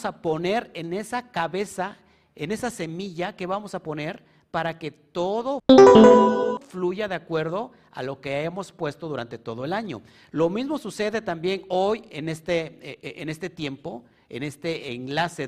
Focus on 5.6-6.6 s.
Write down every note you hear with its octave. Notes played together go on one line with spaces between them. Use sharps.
C4
G4
B4
A3
B4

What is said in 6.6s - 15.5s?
fluya de acuerdo a lo que hemos puesto durante todo el año. Lo mismo sucede también hoy en este, eh, eh, en este tiempo, en este enlace